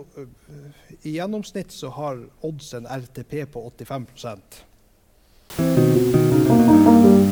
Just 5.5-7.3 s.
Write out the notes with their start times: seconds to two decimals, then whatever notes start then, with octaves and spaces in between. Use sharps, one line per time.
5.59 E3 C4
5.77 B2 D#3
5.95 B2
6.14 B2 D#3
6.31 C#3 D#4
6.45 C3 A#3
6.59 B2
6.68 G2 D#4
6.86 A#3
7.04 G3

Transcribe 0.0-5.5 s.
eh, i gjennomsnitt så har odds en RTP på 85